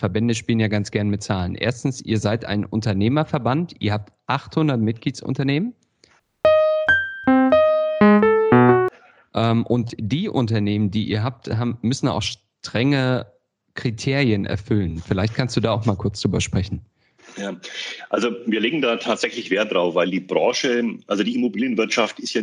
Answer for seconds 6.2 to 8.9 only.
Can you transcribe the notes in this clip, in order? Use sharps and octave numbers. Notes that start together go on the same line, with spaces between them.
D#5
G6
C4
D#5
G#3
A4
B2
F#4